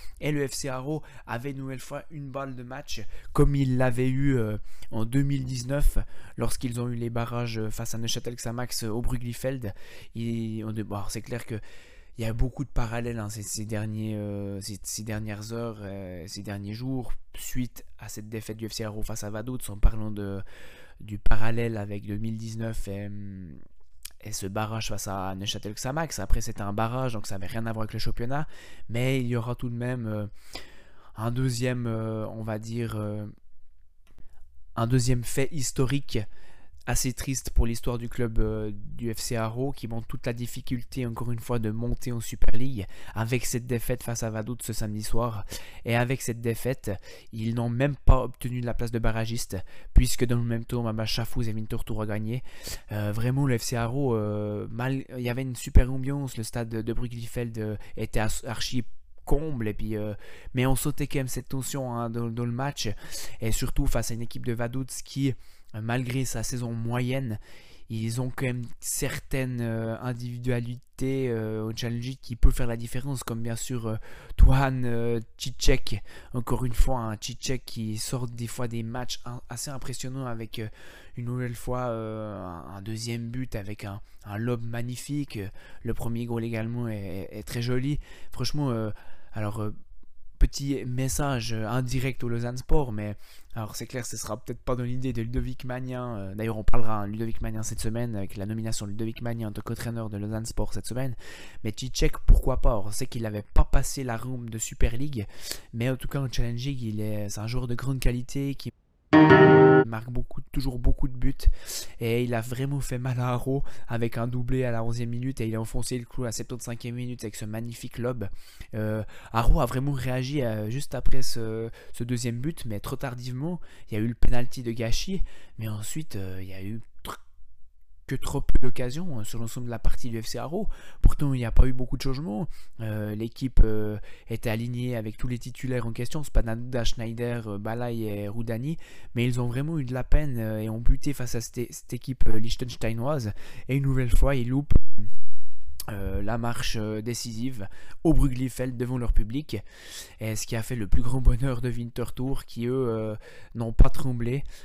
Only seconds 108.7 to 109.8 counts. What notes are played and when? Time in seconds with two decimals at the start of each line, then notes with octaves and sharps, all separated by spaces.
109.13 D#3
109.30 C3